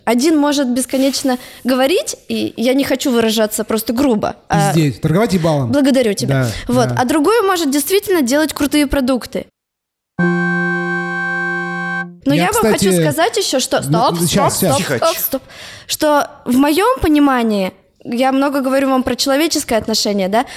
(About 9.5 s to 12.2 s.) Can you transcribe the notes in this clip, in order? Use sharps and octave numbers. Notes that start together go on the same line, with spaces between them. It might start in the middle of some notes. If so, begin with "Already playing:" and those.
F3 F4 C5 G5 C#6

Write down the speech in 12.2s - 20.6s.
Но Я, я, вам кстати, хочу сказать еще, что... Стоп, ну, стоп, стоп. Тихо, стоп, тихо. стоп. Что в моем понимании я много говорю вам про человеческое отношение, да?